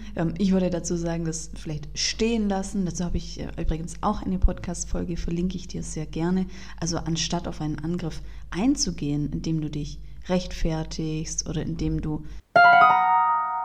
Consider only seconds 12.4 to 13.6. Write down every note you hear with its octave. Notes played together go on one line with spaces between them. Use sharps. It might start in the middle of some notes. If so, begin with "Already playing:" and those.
F5
B5
F#5
D#6
A#5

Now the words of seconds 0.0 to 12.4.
Ähm, ich würde dazu sagen, das vielleicht stehen lassen. Dazu habe ich äh, übrigens auch eine Podcast-Folge, verlinke ich dir sehr gerne. Also anstatt auf einen Angriff einzugehen, indem du dich rechtfertigst oder indem du,